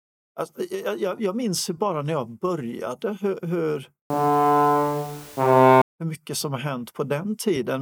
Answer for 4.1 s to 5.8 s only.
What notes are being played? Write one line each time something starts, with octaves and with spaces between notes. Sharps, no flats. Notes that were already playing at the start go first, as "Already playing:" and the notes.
Already playing: D3
C3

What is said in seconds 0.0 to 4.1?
Alltså, jag, jag minns bara när jag började hur, hur